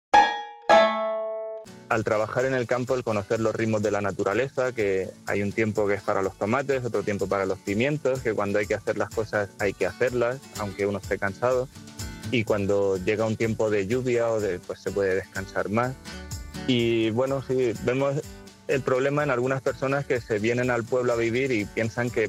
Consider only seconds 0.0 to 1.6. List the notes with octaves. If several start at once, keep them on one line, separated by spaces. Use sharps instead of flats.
A#4 G#5 A5
A3 E5 G#5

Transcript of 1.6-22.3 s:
al trabajar en el campo, el conocer los ritmos de la naturaleza, que hay un tiempo que es para los tomates, otro tiempo para los pimientos, que cuando hay que hacer las cosas hay que hacerlas, aunque uno esté cansado, y cuando llega un tiempo de lluvia o de, pues se puede descansar más. Y bueno, sí, vemos el problema en algunas personas que se vienen al pueblo a vivir y piensan que